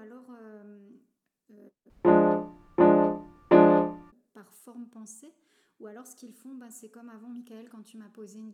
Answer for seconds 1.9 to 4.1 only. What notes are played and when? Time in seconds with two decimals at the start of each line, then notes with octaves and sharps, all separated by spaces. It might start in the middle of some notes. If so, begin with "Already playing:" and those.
2.05 F3 G#3 D4
2.78 F3 G#3 D4
3.51 F3 G#3 D4